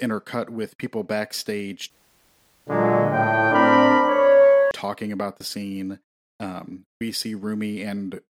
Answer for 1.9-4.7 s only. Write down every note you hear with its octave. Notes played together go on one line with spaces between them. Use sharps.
A#2 D3 F#3 G#3
A2 G5
C4 D4 A#4 B5
C#5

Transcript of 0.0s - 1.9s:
intercut with people backstage